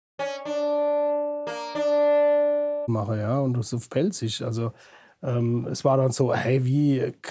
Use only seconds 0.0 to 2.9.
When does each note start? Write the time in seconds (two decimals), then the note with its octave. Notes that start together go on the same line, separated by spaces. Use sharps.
0.19 C#4
0.45 D4
1.47 A#3
1.75 D4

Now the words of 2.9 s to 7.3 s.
machen, ja, und das auf Pelzig. Also, ähm, es war dann so, hey, wie